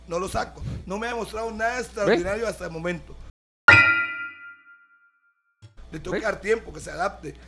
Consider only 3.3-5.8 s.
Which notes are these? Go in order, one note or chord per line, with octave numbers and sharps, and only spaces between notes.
F6 A#6 B6 D7 D#7